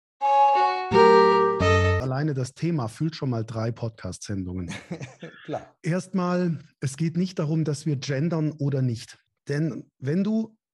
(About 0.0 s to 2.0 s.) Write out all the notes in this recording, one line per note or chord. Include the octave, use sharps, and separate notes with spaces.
C#5 G#5
F#4
A2 F#3 G4 A#4
F#2 A4 D#5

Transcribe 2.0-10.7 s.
alleine das Thema füllt schon mal drei Podcast-Sendungen. Klar. Erstmal, es geht nicht darum, dass wir gendern oder nicht. Denn wenn du